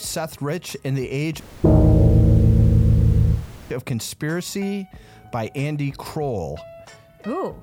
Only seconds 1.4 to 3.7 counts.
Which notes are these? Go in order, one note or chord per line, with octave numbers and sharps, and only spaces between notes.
D#1 A1 A2 D#3